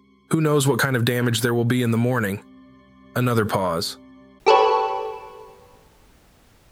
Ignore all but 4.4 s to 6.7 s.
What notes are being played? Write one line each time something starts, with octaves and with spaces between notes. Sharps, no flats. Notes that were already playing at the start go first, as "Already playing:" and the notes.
G4 A4 B4 C#5